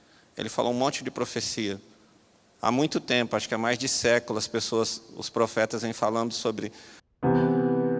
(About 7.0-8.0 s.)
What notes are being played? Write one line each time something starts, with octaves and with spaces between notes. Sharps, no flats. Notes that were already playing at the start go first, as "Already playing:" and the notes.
C3 E3 B3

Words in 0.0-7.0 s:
Ele falou um monte de profecia. Há muito tempo, acho que há mais de século, as pessoas, os profetas vêm falando sobre